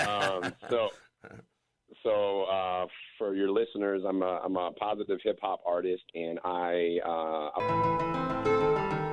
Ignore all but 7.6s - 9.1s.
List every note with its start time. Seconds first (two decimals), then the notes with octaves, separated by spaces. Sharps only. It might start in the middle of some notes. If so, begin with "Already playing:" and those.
Already playing: A2 B4
7.68 E3
7.83 E3
7.99 E3
8.14 C4
8.30 A2
8.45 C4 A4
8.60 D#3
8.76 G3
8.91 D#3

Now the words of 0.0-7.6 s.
um, so, so uh, for your listeners, I'm a, I'm a positive hip hop artist, and I uh, I